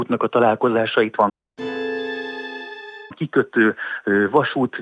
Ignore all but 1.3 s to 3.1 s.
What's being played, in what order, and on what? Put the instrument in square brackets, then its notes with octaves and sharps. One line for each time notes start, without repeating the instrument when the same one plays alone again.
[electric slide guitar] C4 F4 B4 [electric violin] G#4 A5 [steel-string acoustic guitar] A4